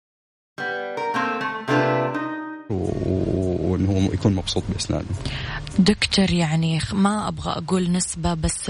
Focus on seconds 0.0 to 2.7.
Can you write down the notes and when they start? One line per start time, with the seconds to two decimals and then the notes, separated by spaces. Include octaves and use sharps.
0.58 G3 B3
0.97 A#4
1.14 A3 A#3 C4
1.41 A3
1.68 C3 A3 A#3 D4 F4 B4
2.14 D#4